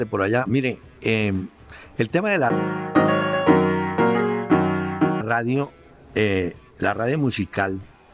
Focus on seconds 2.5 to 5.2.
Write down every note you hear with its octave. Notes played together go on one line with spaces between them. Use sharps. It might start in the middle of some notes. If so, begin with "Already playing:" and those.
Already playing: G#2 D#3 F#3 A#4
G#2 D#3 F#3 D#5
C#5
C#5
C#5
F#2 D#3 F#3 A#4
A#2 F#3 A#4
G#4
F#2 D#3 F#3
D#3 F#3